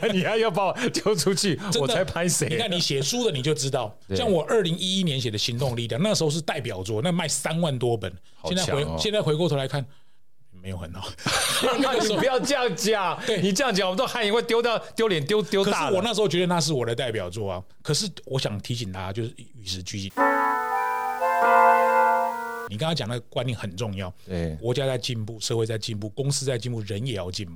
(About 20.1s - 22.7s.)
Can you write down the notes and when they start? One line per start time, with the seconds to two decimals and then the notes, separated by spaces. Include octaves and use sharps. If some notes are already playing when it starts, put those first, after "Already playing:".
20.17 B3 C#4 A4
20.72 G5
21.21 C5 F5 A5
21.42 A#3 B4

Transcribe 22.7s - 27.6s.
你刚刚讲那个观念很重要。对，国家在进步，社会在进步，公司在进步，人也要进步。